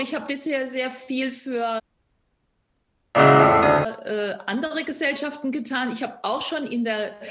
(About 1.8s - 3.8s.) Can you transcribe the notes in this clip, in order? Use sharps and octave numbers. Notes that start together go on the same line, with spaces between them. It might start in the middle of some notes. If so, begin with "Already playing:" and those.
A#2 C#3 E3 F#3 G#3
F2 A2
D2 D#6